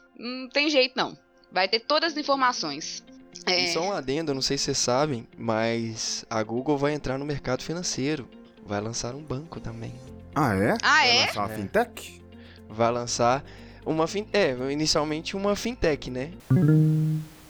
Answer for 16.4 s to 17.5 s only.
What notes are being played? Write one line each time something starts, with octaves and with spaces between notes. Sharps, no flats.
C3
F#3
D3
D#3